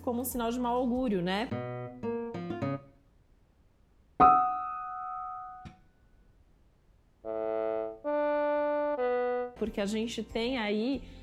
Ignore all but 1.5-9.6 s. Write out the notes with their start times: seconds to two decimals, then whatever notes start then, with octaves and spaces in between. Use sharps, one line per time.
1.51 B2
2.03 A#3
2.34 F3
2.50 F4
2.62 C#3
4.20 F#5 D#6 E6
7.25 A2
8.06 D4
8.97 B3